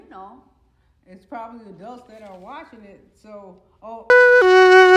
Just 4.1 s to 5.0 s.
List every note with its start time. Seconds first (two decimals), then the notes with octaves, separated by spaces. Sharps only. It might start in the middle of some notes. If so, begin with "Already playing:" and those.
Already playing: B4
4.42 F#4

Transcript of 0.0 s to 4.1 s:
know. It's probably adults that are watching it. So, oh,